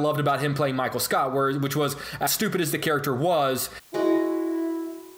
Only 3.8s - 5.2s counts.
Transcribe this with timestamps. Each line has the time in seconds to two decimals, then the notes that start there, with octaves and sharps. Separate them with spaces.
3.94 G#3 E4 F#4 D#5